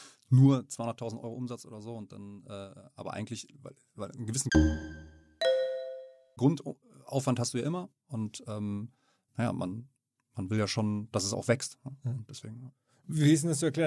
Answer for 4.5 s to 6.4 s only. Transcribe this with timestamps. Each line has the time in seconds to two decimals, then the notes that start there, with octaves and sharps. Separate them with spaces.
4.52 D#2 G6
5.41 C5 E5